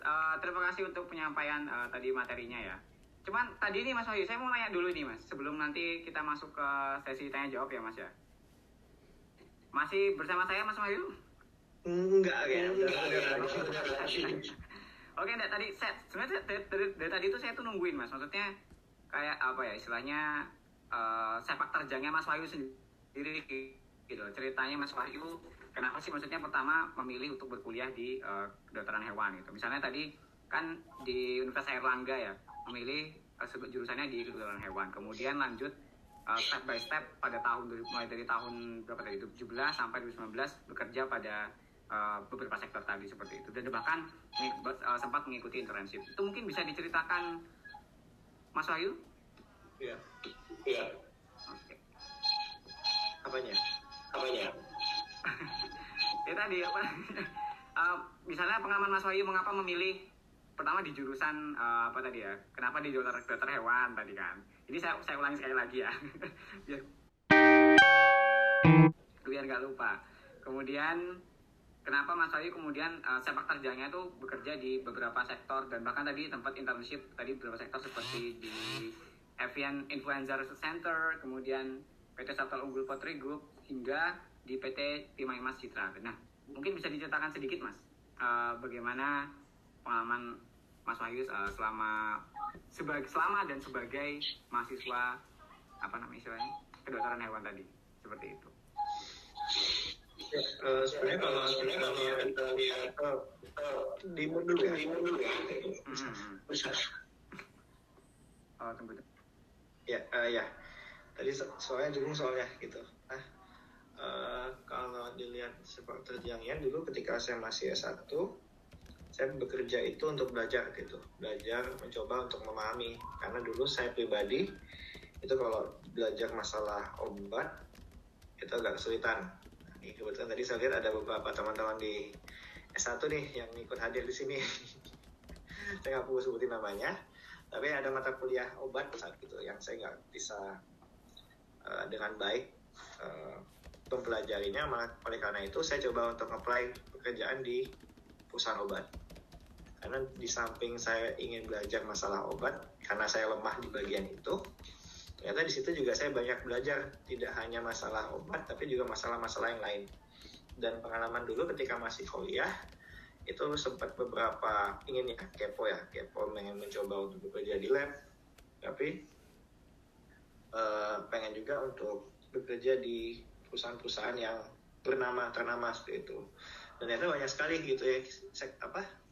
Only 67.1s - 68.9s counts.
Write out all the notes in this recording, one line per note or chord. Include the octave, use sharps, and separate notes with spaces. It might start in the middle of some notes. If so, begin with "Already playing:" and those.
D#4 G4
C#5 G5
D#3 E3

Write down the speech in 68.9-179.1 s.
biar nggak lupa. Kemudian kenapa Mas Wahyu kemudian eh, sepak terjangnya itu bekerja di beberapa sektor dan bahkan tadi tempat internship tadi beberapa sektor seperti di Avian Influenza Research Center, kemudian PT Shuttle Unggul Potri Group hingga di PT Timai Mas Citra. Nah, mungkin bisa diceritakan sedikit Mas, eh, bagaimana pengalaman Mas Wahyu eh, selama sebagai selama dan sebagai mahasiswa apa namanya istilahnya kedokteran hewan tadi seperti itu. Ya, eh, sebenarnya kalau kita lihat eh, di dulu ya. Hmm. Bisa. Oh, tunggu. Ya, eh, ya. Tadi so- soalnya dulu soalnya gitu. Nah, eh, kalau dilihat sepak terjangnya dulu ketika saya masih S1, saya bekerja itu untuk belajar gitu. Belajar mencoba untuk memahami. Karena dulu saya pribadi itu kalau belajar masalah obat itu agak kesulitan. Nah, kebetulan tadi saya lihat ada beberapa teman-teman di S1 nih yang ikut hadir di sini. saya nggak perlu sebutin namanya tapi ada mata kuliah obat saat itu yang saya nggak bisa uh, dengan baik uh, mempelajarinya maka oleh karena itu saya coba untuk apply pekerjaan di perusahaan obat karena di samping saya ingin belajar masalah obat karena saya lemah di bagian itu ternyata di situ juga saya banyak belajar tidak hanya masalah obat tapi juga masalah-masalah yang lain. Dan pengalaman dulu ketika masih kuliah itu sempat beberapa ingin ya kepo ya kepo pengen mencoba untuk bekerja di lab. Tapi eh, pengen juga untuk bekerja di perusahaan-perusahaan yang bernama ternama seperti itu. Dan ternyata banyak sekali gitu ya sek, apa